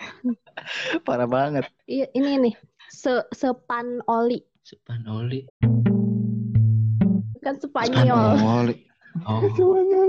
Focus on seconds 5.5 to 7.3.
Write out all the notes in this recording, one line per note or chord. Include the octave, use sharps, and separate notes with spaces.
A#2 A3 B3
G3 A3
A2
F#3 G#3